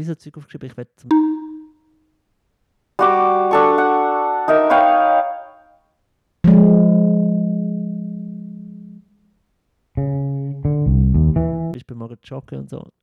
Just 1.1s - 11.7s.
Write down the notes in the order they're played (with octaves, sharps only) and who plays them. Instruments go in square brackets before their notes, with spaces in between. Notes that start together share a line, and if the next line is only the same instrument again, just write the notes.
[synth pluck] D#4
[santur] G3 F#4 D6
D4 A4 C#6
F#5
D#4 A#4 E5
B4 C#5 F5 G5
[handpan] F3 G#3
[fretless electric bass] C#3
D3
C2
D#2
E3